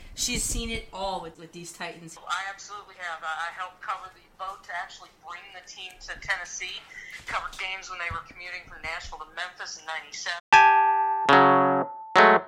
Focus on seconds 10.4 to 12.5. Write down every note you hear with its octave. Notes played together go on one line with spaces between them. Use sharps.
G4 G#5 A5
C#3 F#3
F#3 G#3 A3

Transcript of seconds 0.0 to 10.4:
She's seen it all with, with these Titans. I absolutely have. I helped cover the vote to actually bring the team to Tennessee. Covered games when they were commuting from Nashville to Memphis in '97,